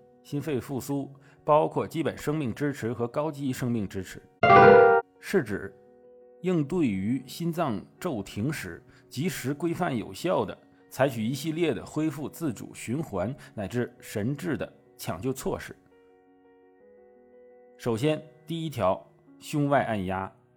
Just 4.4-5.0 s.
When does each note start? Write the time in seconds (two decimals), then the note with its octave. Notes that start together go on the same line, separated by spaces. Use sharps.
4.43 F5
4.49 G4
4.56 B4
4.62 A#4